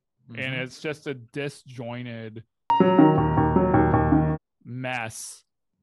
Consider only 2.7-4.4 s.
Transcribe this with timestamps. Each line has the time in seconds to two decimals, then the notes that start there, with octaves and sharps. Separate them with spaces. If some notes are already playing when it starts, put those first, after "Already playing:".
Already playing: A#5
2.80 F#3
2.98 D#3
3.17 D#2
3.37 D#2
3.56 F#3
3.74 D#2
3.93 D#2
4.12 D#3